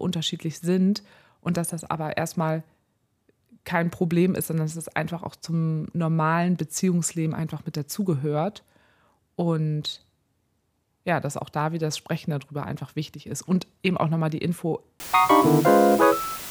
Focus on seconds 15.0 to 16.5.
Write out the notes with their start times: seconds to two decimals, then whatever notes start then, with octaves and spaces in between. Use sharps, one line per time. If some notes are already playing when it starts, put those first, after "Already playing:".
15.14 F#5 A#5 C#6 D#6 C7
15.29 D4 D#4 G4 F5 B5 C#6
15.43 D3 D#3 B3 E4
15.65 G#3 C#4 F4 B4 C5 F5
15.99 E4 G#4 B4 C#5 D#6
16.12 E6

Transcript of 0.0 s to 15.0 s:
unterschiedlich sind und dass das aber erstmal kein Problem ist, sondern dass es einfach auch zum normalen Beziehungsleben einfach mit dazugehört und ja, dass auch da wieder das Sprechen darüber einfach wichtig ist und eben auch nochmal die Info,